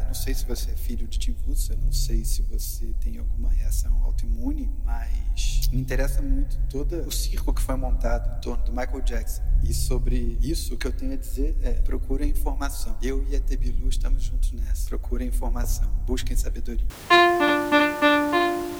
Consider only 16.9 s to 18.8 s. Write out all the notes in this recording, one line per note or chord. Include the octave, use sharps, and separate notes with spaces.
F4
D4
D4
D4
F4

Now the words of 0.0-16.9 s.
Não sei se você é filho de tinvussa, não sei se você tem alguma reação autoimune, mas me interessa muito todo o circo que foi montado em torno do Michael Jackson. E sobre isso, o que eu tenho a dizer é: procurem informação. Eu e a Tebilu estamos juntos nessa. Procurem informação, busquem sabedoria.